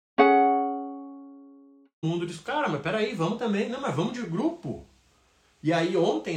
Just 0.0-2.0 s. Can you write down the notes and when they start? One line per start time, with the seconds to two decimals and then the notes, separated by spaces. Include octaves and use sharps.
0.18 C#4 G#4 F#5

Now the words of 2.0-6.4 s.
mundo diz, cara, mas peraí, vamos também. Não, mas vamos de grupo. E aí ontem